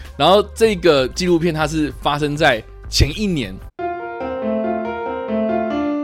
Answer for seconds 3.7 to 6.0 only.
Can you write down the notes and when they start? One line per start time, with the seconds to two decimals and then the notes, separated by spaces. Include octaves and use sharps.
3.79 F4
4.00 A#4
4.20 C4
4.42 A3
4.64 F4
4.85 A#4
5.06 C4
5.28 A3
5.49 F4
5.70 D4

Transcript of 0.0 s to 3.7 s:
然后这个纪录片它是发生在前一年，